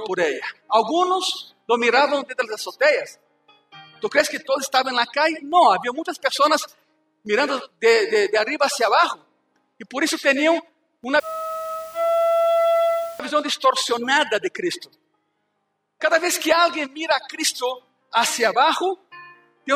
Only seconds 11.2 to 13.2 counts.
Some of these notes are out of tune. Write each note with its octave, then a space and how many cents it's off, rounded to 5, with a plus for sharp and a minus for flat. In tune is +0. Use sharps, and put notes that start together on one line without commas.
E5 -45
E5 +25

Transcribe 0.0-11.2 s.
por ela. Alguns lo miravam desde as azoteas. ¿Tu crees que todos estavam na calle? Não, havia muitas pessoas mirando de, de, de arriba hacia abaixo e por isso tinham uma